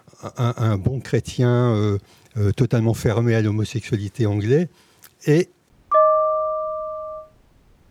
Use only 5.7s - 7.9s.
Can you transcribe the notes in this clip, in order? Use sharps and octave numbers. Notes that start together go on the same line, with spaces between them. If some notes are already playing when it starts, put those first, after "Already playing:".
D#5 D6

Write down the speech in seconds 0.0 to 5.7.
un, bon chrétien euh, euh, totalement fermé à l'homosexualité anglais et